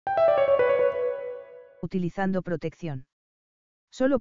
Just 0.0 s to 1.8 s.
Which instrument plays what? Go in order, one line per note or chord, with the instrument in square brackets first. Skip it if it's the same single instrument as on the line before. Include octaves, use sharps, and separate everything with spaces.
[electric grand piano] G5
E5
D5
C#5
C#5
B4
C#5
B4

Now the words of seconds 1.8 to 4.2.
utilizando protección. Solo